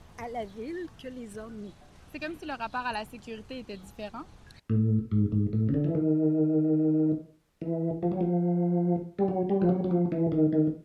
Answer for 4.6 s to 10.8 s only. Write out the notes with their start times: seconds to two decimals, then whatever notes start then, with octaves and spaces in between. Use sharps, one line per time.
4.70 A2
5.12 G#2
5.32 G#2
5.53 A2
5.69 C#3
5.74 D3
5.84 E3
5.95 D#3
7.62 E3
8.03 F3
8.12 F#3
8.21 F3
9.19 G3
9.28 F#3
9.49 G3
9.62 F3
9.69 F#3
9.84 F#3
9.91 F3
10.12 E3
10.32 D#3
10.53 D#3